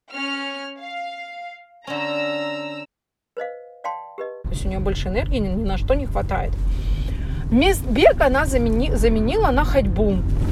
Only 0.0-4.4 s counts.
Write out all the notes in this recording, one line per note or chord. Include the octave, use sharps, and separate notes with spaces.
C#4 F6
F5
D3 C#4 A#5 E6
B4 C5 D#5 F5
D5 F5 G5 A5 C6
G4 B4 D#5